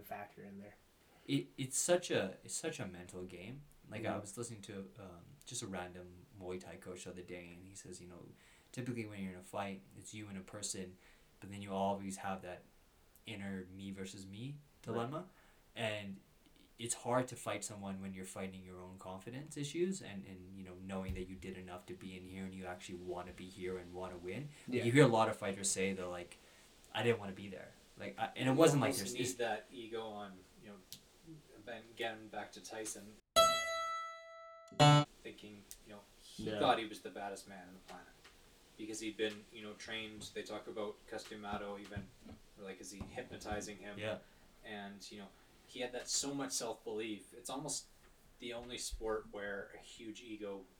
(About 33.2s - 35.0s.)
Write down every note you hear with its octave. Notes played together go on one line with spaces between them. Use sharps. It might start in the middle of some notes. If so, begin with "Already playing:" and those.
E5
D3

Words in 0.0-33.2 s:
factor in there. it, it's such a it's such a mental game. Like I Mhm. was listening to um, just a random Muay Thai coach the other day, and he says, you know, typically when you're in a fight, it's you and a person, but then you always have that inner me versus me dilemma, and it's hard to fight someone when you're fighting your own confidence issues and, and you know knowing that you did enough to be in here and you actually want to be here and want to win. Yeah. You hear a lot of fighters say they're like, I didn't want to be there. Like, I, and it You wasn't like almost there's need it's, that ego on you know, ben- again back to Tyson